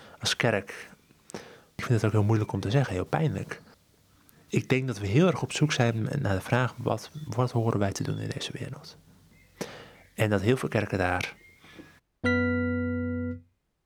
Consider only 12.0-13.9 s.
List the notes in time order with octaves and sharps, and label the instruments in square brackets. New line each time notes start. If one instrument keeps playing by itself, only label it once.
[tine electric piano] F#2 B3 B4 F6 B6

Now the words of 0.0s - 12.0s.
als kerk, ik vind het ook heel moeilijk om te zeggen, heel pijnlijk. Ik denk dat we heel erg op zoek zijn naar de vraag, wat, wat horen wij te doen in deze wereld? En dat heel veel kerken daar